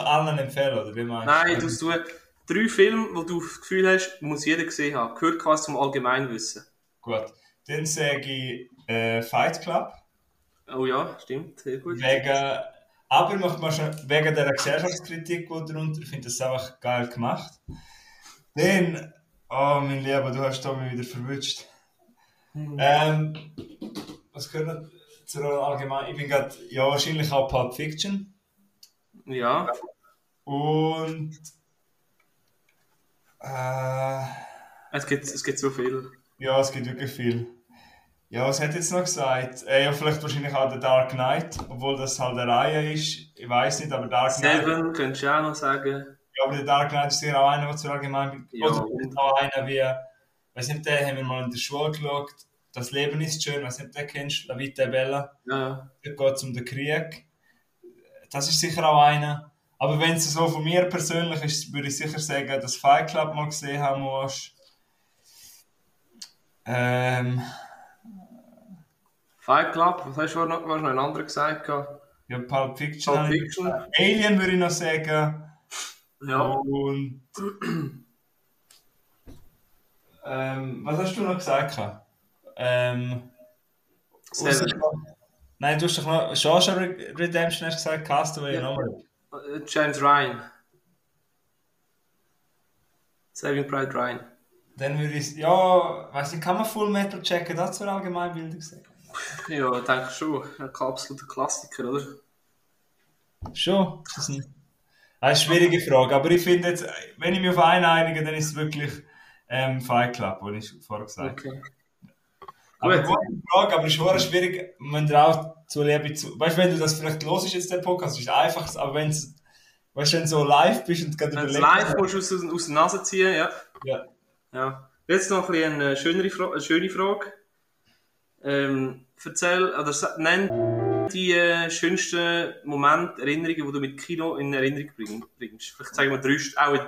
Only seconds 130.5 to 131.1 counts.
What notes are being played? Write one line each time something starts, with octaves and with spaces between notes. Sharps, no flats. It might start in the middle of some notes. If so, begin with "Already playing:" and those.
Already playing: A#2 E5
E4
G4